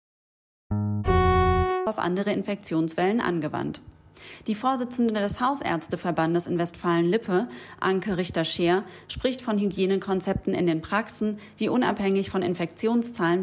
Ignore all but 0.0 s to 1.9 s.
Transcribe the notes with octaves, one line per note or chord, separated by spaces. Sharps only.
G#2
D#1 F2 F#4